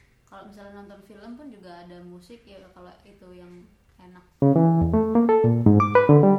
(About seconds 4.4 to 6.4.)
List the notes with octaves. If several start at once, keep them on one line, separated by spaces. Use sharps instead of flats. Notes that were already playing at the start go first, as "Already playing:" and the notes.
C#3
E3
E2
A3
A#3
A4
A#2
G#2
D6
B4
D3
G3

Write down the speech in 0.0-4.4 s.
kalau misalnya nonton film pun juga ada musik ya kalau itu yang enak